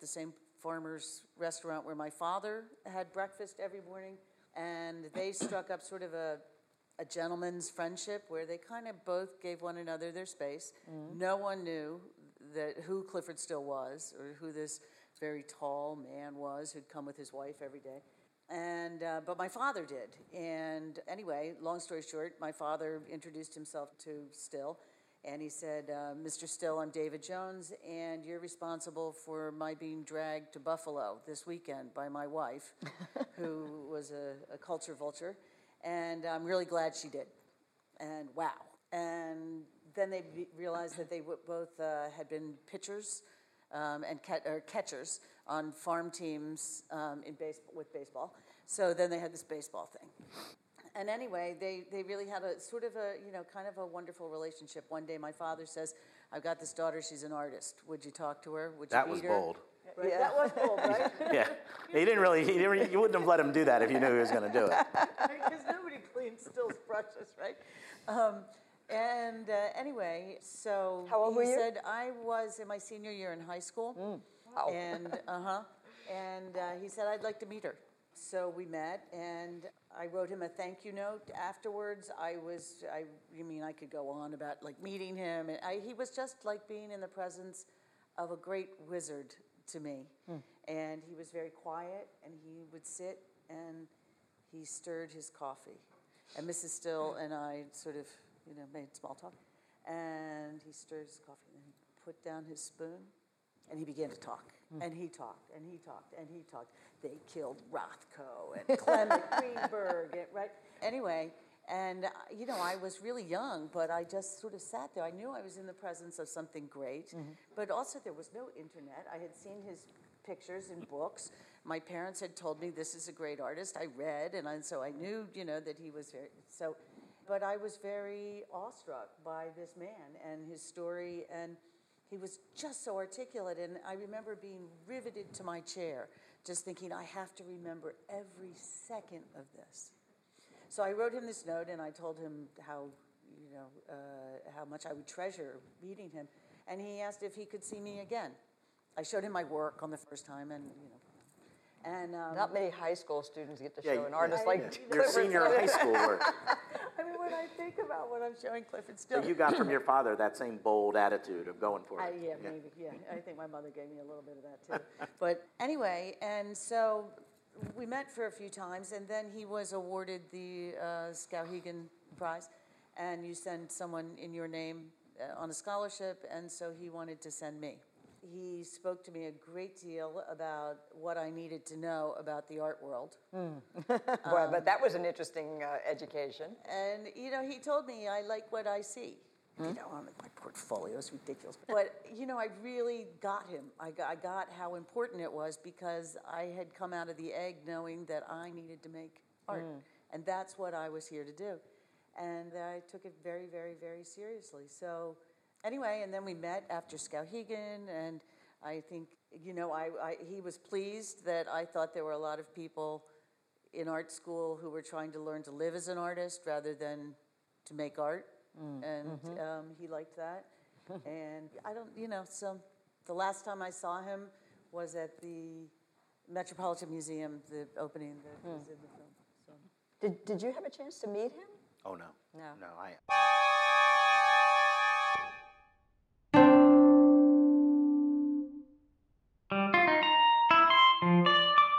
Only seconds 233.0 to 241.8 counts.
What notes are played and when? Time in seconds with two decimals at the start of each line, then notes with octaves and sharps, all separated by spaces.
233.10 D5 G5 G#5 C#6 D#6
236.34 C4 D4
239.52 G3
239.74 F4
239.88 D#4
240.03 A#5
240.51 E4
240.70 C6
241.02 F3
241.26 D5
241.58 D6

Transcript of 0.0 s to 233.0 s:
the same farmer's restaurant where my father had breakfast every morning. And they struck up sort of a, a gentleman's friendship where they kind of both gave one another their space. No one knew that who Clyfford Still was or who this very tall man was who'd come with his wife every day. And uh, but my father did. And anyway, long story short, my father introduced himself to Still, and he said, uh, "Mr. Still, I'm David Jones, and you're responsible for my being dragged to Buffalo this weekend by my wife, who was a, a culture vulture, and I'm really glad she did." And wow. And then they be- realized that they w- both uh, had been pitchers um, and catchers on farm teams um, in base- with baseball. So then they had this baseball thing. And anyway, they, they really had a sort of a, you know, kind of a wonderful relationship. One day my father says, I've got this daughter, she's an artist. Would you talk to her? Would you That meet was her?" bold. Right, That was bold, right? Yeah, he didn't really. He didn't, you wouldn't have let him do that if you knew he was going to do it. because nobody cleans Still's brushes, right? Um, and uh, anyway, so How old he were you? said I was in my senior year in high school, Wow. and uh huh, and uh, he said I'd like to meet her. So we met, and I wrote him a thank you note afterwards. I was, I, you mean I could go on about like meeting him, and I, he was just like being in the presence of a great wizard to me. Hmm. And he was very quiet, and he would sit and he stirred his coffee. And Mrs. Still hmm. and I sort of, you know, made small talk. And he stirred his coffee, and he put down his spoon, and he began to talk. Hmm. And he talked, and he talked, and he talked. They killed Rothko and Clement Greenberg, and- right? Anyway, and, uh, you know, I was really young, but I just sort of sat there. I knew I was in the presence of something great, but also there was no internet. I had seen his pictures in books. My parents had told me this is a great artist. I read, and I, so I knew, you know, that he was very, so, but I was very awestruck by this man and his story, and he was just so articulate. And I remember being riveted to my chair, just thinking, I have to remember every second of this. So I wrote him this note, and I told him how, you know, uh, how much I would treasure meeting him. And he asked if he could see me again. I showed him my work on the first time, and you know, and um, Not many high school students get to Yeah, show an artist I- like yeah. Your senior high school work. I mean, when I think about what I'm showing Clyfford Still, So you got from your father that same bold attitude of going for I, it. yeah, maybe, yeah. I think my mother gave me a little bit of that too. but anyway, and so we met for a few times, and then he was awarded the uh, Skowhegan Prize, and you send someone in your name uh, on a scholarship, and so he wanted to send me. He spoke to me a great deal about what I needed to know about the art world. well, but that was an interesting uh, education. And, you know, he told me, I like what I see. Mm-hmm. You know, I'm, my portfolio is ridiculous. But, you know, I really got him. I got, I got how important it was because I had come out of the egg knowing that I needed to make art. Mm. And that's what I was here to do. And I took it very, very, very seriously. So, anyway, and then we met after Skowhegan, and I think, you know, I, I, he was pleased that I thought there were a lot of people in art school who were trying to learn to live as an artist rather than to make art. And um, he liked that. and I don't, you know, so the last time I saw him was at the Metropolitan Museum, the opening that was in the film. So. Did, did you have a chance to meet him? Oh no. No. No. I,